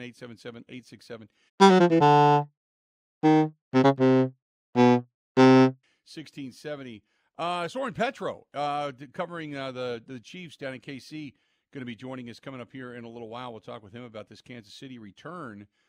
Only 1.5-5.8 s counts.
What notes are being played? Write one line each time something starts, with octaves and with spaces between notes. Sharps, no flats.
G3
F#3
F3
E3
D3
D#3
C3
C#3
C3
B2
C3